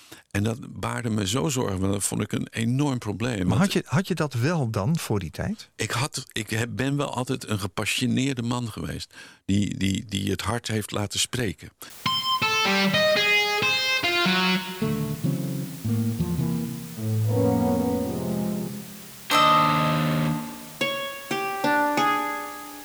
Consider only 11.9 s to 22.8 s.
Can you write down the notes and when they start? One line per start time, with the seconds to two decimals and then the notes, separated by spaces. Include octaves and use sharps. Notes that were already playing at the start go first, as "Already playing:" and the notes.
12.06 C6
12.42 A4
12.65 G3
12.94 D#5
13.17 G#4
13.63 C5
14.04 F4
14.26 F#3
14.82 D#1 D3 A3
15.24 C#3 E3 F#3 C4
15.85 A2 A#3
16.19 E2 F3
16.37 C3 E3 A#3
16.96 A2
17.28 F1 A#3 B3 C#4
18.02 C3 F3 G#3
19.31 D#2 D4 C5 D#5 E6
20.81 C#5
21.31 G4
21.64 D4
21.97 G#4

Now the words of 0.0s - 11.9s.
En dat baarde me zo zorgen, want dat vond ik een enorm probleem. Maar had je, had je dat wel dan voor die tijd? Ik, had, ik ben wel altijd een gepassioneerde man geweest. Die, die, die het hart heeft laten spreken.